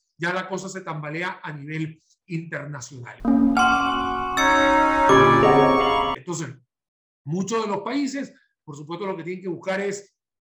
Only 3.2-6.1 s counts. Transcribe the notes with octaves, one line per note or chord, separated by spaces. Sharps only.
A#3 C#4
F#4 F#5 G#5 C6 D6 F6
C#4 D#4 E6 G#6 A6 C#7
A#2 D3 C#4 G4 D5 B5 D6 G#6
C4 G#4 C#5 D#5 F#5 A#5 C#6
F5 A#5 B5